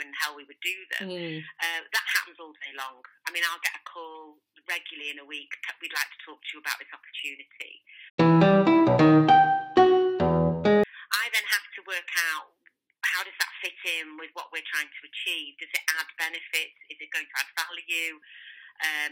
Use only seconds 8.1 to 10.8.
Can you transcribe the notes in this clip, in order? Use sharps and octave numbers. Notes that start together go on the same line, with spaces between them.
E3
G3
E4
B1
D#3
G5
F#4
E2
G#3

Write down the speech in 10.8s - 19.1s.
I then have to work out how does that fit in with what we're trying to achieve? Does it add benefits? Is it going to add value? Um,